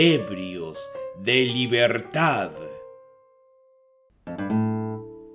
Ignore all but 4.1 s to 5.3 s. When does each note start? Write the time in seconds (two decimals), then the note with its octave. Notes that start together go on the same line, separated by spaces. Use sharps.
4.27 F2
4.38 G2
4.50 A2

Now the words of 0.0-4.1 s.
ebrios de libertad.